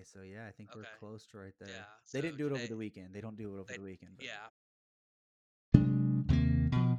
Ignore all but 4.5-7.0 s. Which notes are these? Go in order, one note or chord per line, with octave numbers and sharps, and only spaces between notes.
C3 F#3 G#3 D4
D#2 C3 G3 A#3
B2 F3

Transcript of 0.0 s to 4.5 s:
So yeah, I think we're close to right there. Yeah, they didn't do it over the weekend. They don't do it over they- the weekend. But Yeah.